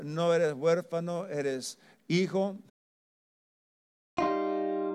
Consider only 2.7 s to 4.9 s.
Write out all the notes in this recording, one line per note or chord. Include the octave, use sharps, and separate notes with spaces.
G3 D#4 F4